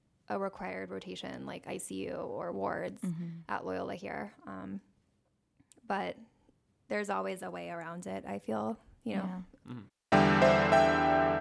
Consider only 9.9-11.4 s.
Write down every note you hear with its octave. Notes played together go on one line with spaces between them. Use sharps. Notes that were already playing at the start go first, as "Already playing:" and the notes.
E2 D3 G3 E5 G5
C5 E5
E5 G5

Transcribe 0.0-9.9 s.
a required rotation like ICU or wards at Loyola here. Um, but there's always a way around it. I feel, you know, Yeah.